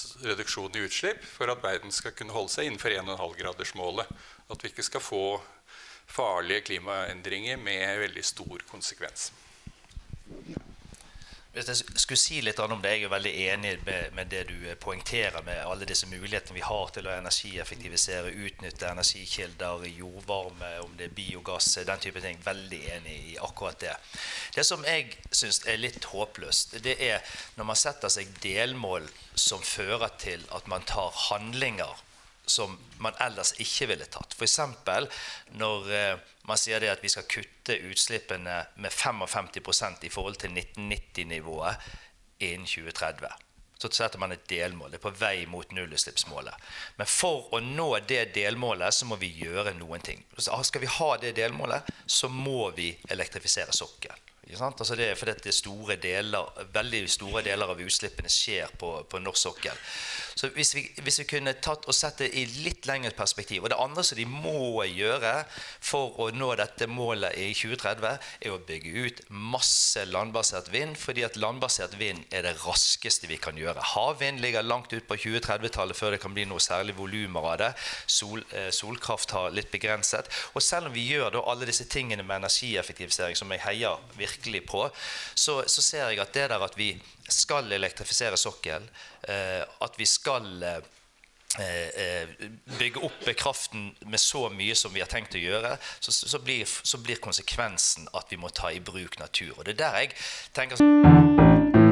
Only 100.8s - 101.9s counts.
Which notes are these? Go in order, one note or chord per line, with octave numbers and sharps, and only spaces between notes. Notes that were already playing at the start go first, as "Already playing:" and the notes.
Already playing: D4
E2 D3
A1
A2 E3